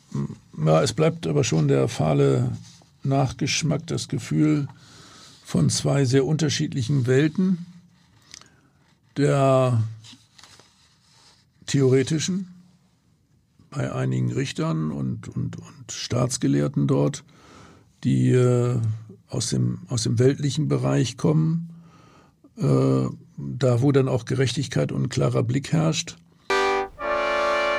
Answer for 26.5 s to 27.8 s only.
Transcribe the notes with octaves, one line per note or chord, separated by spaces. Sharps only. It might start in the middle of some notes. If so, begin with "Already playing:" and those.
Already playing: B3 D4 G4
A3 C#4 F4 D5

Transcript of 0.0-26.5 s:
ja, es bleibt aber schon der fahle Nachgeschmack, das Gefühl von zwei sehr unterschiedlichen Welten. Der theoretischen bei einigen Richtern und, und, und Staatsgelehrten dort, die äh, aus, dem, aus dem weltlichen Bereich kommen, äh, da wo dann auch Gerechtigkeit und ein klarer Blick herrscht,